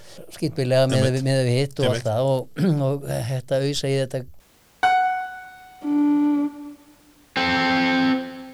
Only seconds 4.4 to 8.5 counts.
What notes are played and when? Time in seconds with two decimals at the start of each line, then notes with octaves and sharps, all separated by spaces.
4.83 F#5
5.85 D4
7.37 C4 A4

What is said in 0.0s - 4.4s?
skýtbilega með, með við hitt og allt það. Og, og þetta auðsa í þetta